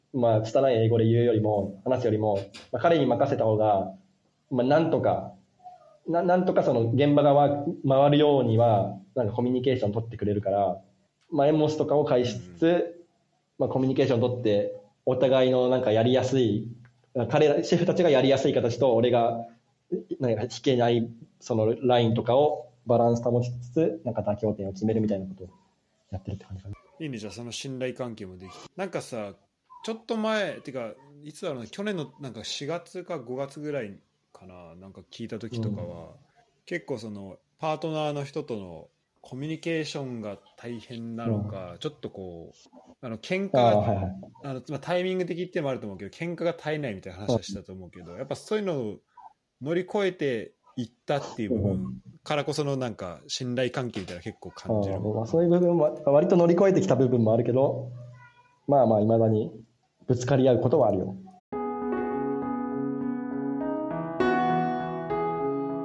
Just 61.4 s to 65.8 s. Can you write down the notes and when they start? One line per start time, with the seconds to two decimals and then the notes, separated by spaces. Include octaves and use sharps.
61.52 B3 G#4
61.82 B3
61.92 F#4
61.97 G#4
62.11 C#3
62.42 B3 G#4
62.72 C#3
63.01 B3
63.31 C#3
63.61 D#4
63.91 E3
64.20 B3 F#4
64.50 E3
64.80 E3
65.10 E3 G#4
65.40 C#3
65.69 E3